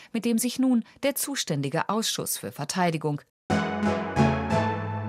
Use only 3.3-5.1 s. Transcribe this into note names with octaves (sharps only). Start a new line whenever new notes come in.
F#2 E3 G#3 F#5
F#2 E3 G#3
E2 C#3 F#3 A3 G#5
G#2 E3 A3 A5